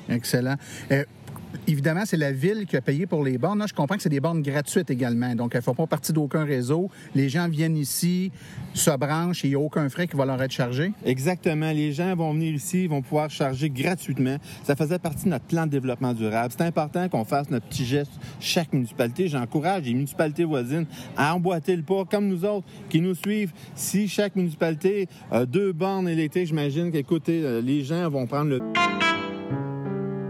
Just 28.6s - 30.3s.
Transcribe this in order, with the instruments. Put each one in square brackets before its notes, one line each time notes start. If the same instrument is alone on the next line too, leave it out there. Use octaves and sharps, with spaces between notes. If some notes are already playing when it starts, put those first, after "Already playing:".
Already playing: [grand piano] E3 A3
[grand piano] G2 [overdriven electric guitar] F4
[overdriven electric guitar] E4
[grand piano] G2
C#3
G3